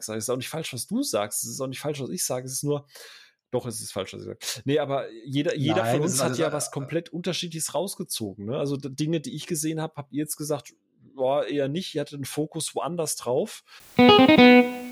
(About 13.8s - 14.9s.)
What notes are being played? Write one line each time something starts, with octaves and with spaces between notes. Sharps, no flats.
B3
G#4
C4
D#4
B3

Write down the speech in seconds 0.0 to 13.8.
sagt. Es ist auch nicht falsch, was du sagst. Es ist auch nicht falsch, was ich sage. Es ist nur, doch, es ist falsch, was ich sage. Nee, aber jeder, jeder Nein, von uns hat ja was komplett Unterschiedliches rausgezogen. Ne? Also Dinge, die ich gesehen habe, habt ihr jetzt gesagt, boah, eher nicht. Ihr hattet einen Fokus woanders drauf.